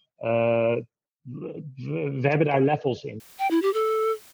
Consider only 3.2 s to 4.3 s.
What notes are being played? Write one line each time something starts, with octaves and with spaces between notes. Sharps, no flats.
G5
E4
G4
A4